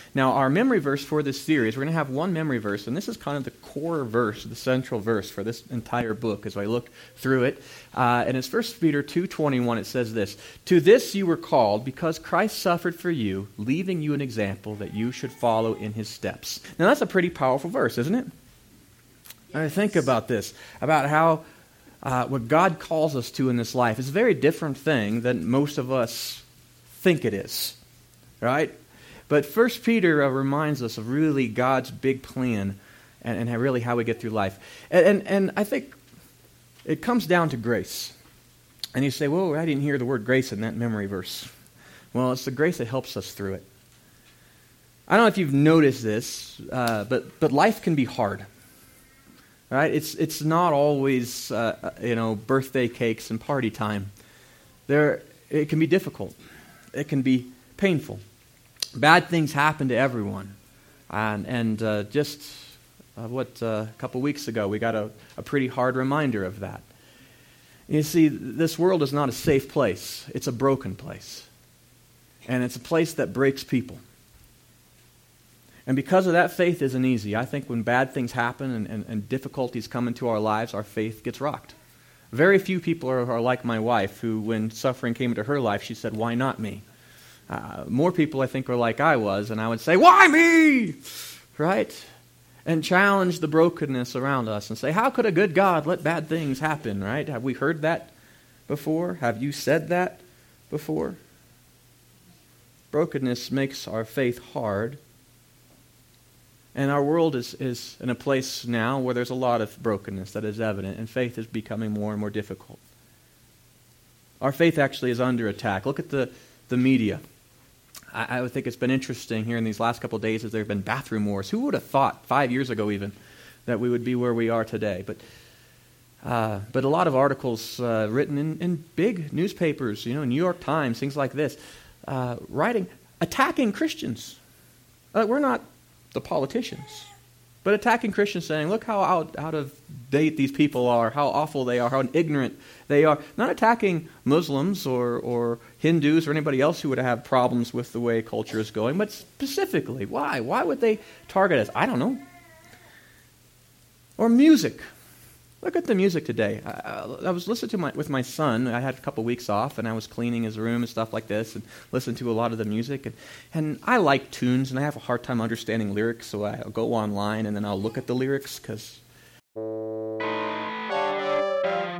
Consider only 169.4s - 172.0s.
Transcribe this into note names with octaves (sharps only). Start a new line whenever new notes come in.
A2
A3 D#4 B4 C6
G3 D4 C#5 F5 F#5 A5 D6
C#5 D5 E6
F3 G3 F5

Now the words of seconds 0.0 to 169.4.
Now, our memory verse for this series, we're going to have one memory verse, and this is kind of the core verse, the central verse for this entire book as I look through it. Uh, and it's 1 Peter 2.21. It says this, To this you were called, because Christ suffered for you, leaving you an example that you should follow in his steps. Now, that's a pretty powerful verse, isn't it? I think about this, about how uh, what God calls us to in this life is a very different thing than most of us think it is right? But First Peter uh, reminds us of really God's big plan and, and really how we get through life. And, and, and, I think it comes down to grace. And you say, well, I didn't hear the word grace in that memory verse. Well, it's the grace that helps us through it. I don't know if you've noticed this, uh, but, but life can be hard. Right? It's, it's not always, uh, you know, birthday cakes and party time. There, it can be difficult. It can be painful bad things happen to everyone. And, and uh, just uh, what, uh, a couple weeks ago, we got a, a pretty hard reminder of that. You see, this world is not a safe place, it's a broken place. And it's a place that breaks people. And because of that, faith isn't easy. I think when bad things happen and, and, and difficulties come into our lives, our faith gets rocked. Very few people are, are like my wife, who, when suffering came into her life, she said, Why not me? Uh, more people, I think, are like I was, and I would say, Why me? Right? And challenge the brokenness around us and say, How could a good God let bad things happen? Right? Have we heard that before? Have you said that before? Brokenness makes our faith hard. And our world is, is in a place now where there's a lot of brokenness that is evident, and faith is becoming more and more difficult. Our faith actually is under attack. Look at the, the media. I, I would think it's been interesting here in these last couple days as there have been bathroom wars. Who would have thought, five years ago even, that we would be where we are today? But, uh, but a lot of articles uh, written in, in big newspapers, you know, New York Times, things like this, uh, writing, attacking Christians. Uh, we're not the politicians. But attacking Christians, saying, look how out, out of date these people are, how awful they are, how ignorant they are. Not attacking Muslims or, or Hindus or anybody else who would have problems with the way culture is going, but specifically, why? Why would they target us? I don't know. Or music. Look at the music today. I, I, was listening to my with my son. I had a couple weeks off, and I was cleaning his room and stuff like this, and listened to a lot of the music. And, and I like tunes, and I have a hard time understanding lyrics, so I'll go online and then I'll look at the lyrics because